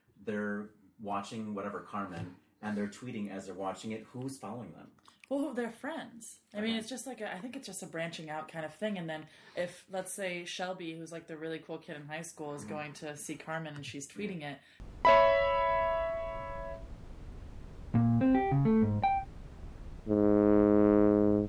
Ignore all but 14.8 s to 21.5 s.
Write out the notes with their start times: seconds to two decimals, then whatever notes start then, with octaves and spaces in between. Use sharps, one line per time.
15.05 C#5 E5 B5
17.95 A#2
18.21 C4
18.35 G4
18.51 C#3
18.65 A3
18.82 G#2
19.04 G5
20.08 G#2